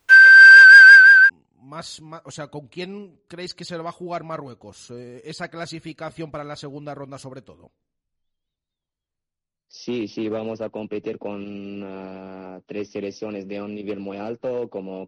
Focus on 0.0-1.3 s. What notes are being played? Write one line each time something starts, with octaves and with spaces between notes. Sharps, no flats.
G6